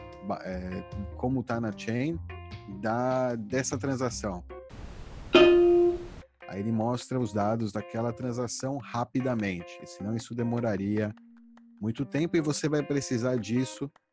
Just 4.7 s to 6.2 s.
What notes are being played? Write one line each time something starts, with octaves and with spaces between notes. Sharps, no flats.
F4 D#5